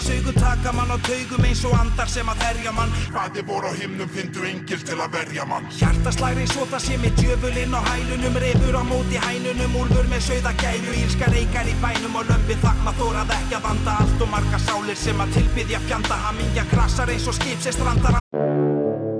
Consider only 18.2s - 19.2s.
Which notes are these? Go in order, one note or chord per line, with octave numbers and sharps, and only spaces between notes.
D2
A2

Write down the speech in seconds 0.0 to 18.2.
Saugu taka mann á taugum eins og andar sem að herja mann. Hvaði voru á himnum fyndu engil til að verja mann. Hjartaslæri svo það sé með djöfulinn á hælunum Refur á móti hænunum Úlfur með sögða gæru Ílska reykar í bænum og lömpi þakma þórað ekki að vanda. Allt og marga sálir sem að tilbyðja fjanda Hamingja krasar eins og skip sem strandar